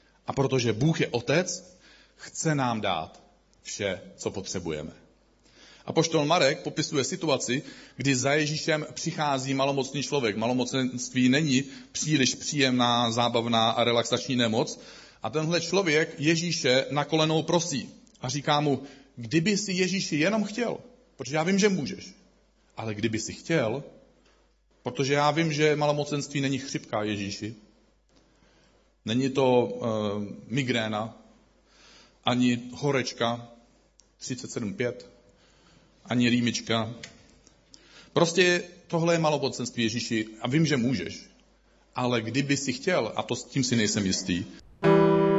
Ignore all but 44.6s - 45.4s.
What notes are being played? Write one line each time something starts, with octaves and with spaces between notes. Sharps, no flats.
E3 G3